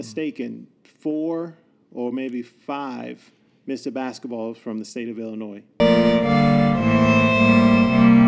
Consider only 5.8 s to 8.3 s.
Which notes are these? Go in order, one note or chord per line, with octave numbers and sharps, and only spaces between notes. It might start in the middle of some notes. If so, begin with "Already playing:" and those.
Already playing: A#2 F3 A3 A#4 D5
D3 G3 A#3 D5 F5
A2 E3 A#3 C5 E5
A2 G3 A#3
C3 G3 A#3